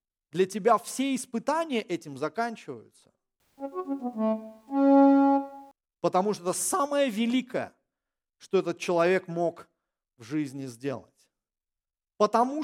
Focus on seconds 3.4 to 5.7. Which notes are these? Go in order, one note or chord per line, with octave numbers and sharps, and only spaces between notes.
C#4
F#4
C#4
B3
A3
C#4